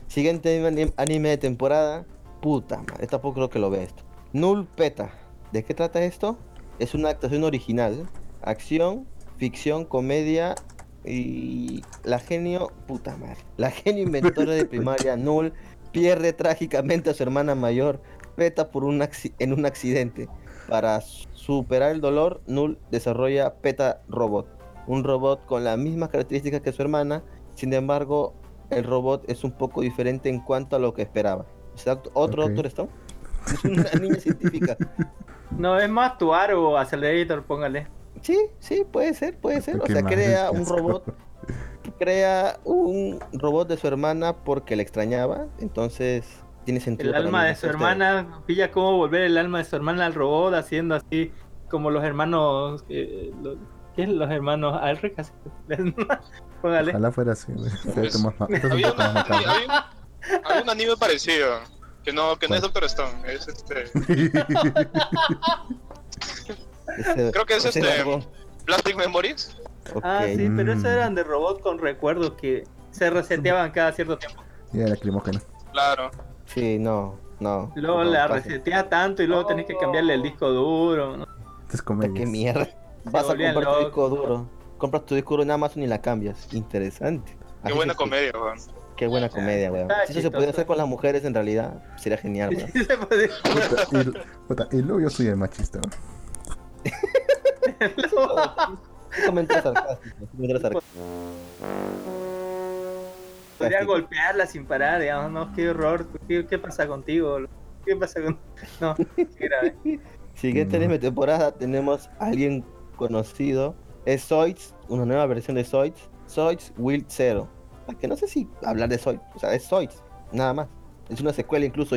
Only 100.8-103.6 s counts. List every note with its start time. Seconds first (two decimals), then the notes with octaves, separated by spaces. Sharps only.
100.94 F2
101.60 G1
102.05 F#3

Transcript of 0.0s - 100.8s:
Siguiente anim- anime de temporada. Puta madre, tampoco creo que lo vea esto. Null Peta. ¿De qué trata esto? Es una actuación original. Acción, ficción, comedia y la genio, puta madre. La genio inventora de primaria Null pierde trágicamente a su hermana mayor Peta por un en un accidente. Para superar el dolor, Null desarrolla Peta Robot, un robot con las mismas características que su hermana, sin embargo, el robot es un poco diferente en cuanto a lo que esperaba. O sea, otro. Doctor Stone. Es una niña científica. No, es más Tuar o Accelerator, póngale. Sí, sí, puede ser, puede ser. O sea, crea un robot, crea un robot de su hermana porque la extrañaba. Entonces, tiene sentido. El alma de su hermana, pilla cómo volver el alma de su hermana al robot, haciendo así como los hermanos. eh, los- ¿Qué es los hermanos Alric? Así. Póngale. Ojalá fuera así, Pues, un Había, una- anime parecido. Que no, que no es. Doctor Stone. Es este. ese- Creo que es ese este- dragón. Plastic Memories. Ah, sí, pero esos Mm. eran de robot con recuerdos que se reseteaban cada cierto tiempo. Y era lacrimógeno. Claro. Sí, no, no. Luego no, la resetea tanto y luego tenés que cambiarle el disco duro. ¿no? Esto es Puta, comedia. Qué mierda. Vas a comprar tu disco duro. Compras tu disco duro en Amazon y la cambias. Interesante. Qué Así buena se- comedia, weón. Qué buena comedia, weón. Si eso se chistoso. hacer con las mujeres, en realidad, sería genial, weón. Sí se puede- Puta, y, puta, y luego yo soy el machista. güey. Comentario sarcástico. comentario Podría